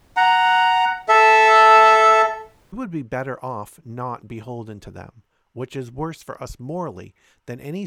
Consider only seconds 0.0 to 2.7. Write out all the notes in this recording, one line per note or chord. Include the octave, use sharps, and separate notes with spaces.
F#5 A#5
A4 E5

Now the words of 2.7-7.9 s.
would be better off not beholden to them, which is worse for us morally than any